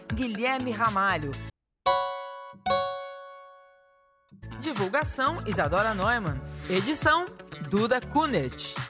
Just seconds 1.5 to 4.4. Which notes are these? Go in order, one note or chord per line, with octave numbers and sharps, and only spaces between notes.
C#5 F#5 B5
C#5 F#5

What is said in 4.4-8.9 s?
Divulgação: Isadora Neumann. Edição: Duda Kunert.